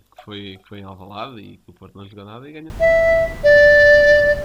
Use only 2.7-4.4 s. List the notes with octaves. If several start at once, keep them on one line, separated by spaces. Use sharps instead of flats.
E5
D5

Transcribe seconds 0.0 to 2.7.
Que foi, que foi em Alvalade e que o Porto não jogou nada e ganha